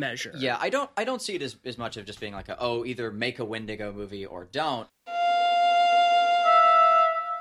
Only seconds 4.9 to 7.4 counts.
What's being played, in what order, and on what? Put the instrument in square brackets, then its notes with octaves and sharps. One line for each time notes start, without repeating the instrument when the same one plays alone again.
[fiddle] F5
[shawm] E5